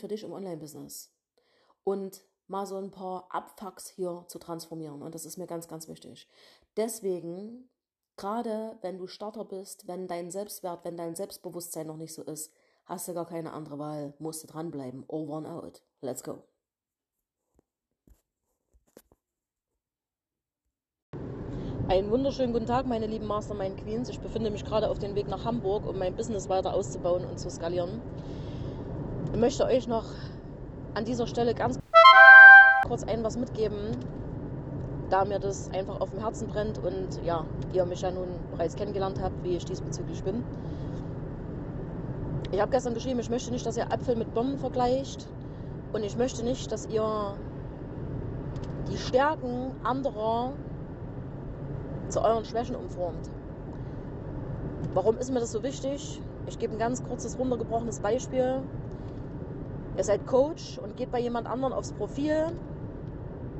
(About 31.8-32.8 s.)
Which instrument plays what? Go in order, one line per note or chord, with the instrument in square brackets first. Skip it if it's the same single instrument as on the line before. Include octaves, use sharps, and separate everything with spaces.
[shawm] E5
C6
G5